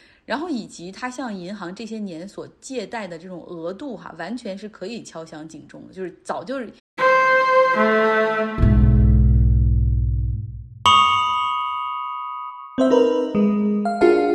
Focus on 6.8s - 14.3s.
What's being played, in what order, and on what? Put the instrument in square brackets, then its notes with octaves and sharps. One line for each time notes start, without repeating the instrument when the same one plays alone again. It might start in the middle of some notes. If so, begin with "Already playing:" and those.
[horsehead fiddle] C5
A3
[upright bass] B1 G#2
[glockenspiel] B5 C#6 D#6 C#7 F7 F#7
[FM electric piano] C4 C5 E5
D#4 A#4 B4
G#3
F5
D4 F4 F#4 G#4 A#4 F5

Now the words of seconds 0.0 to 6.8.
然后以及他向银行这些年所借贷的这种额度哈，完全是可以敲响警钟的，就是早就